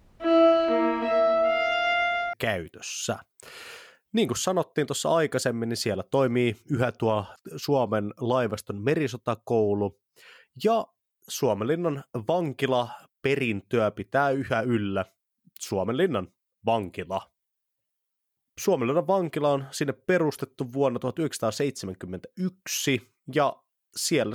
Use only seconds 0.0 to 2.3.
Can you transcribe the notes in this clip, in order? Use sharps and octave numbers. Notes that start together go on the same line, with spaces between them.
E4
A#3
E5
F5